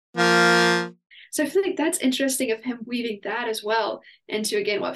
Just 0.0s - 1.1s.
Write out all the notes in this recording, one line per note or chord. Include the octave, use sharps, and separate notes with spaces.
F3 A#3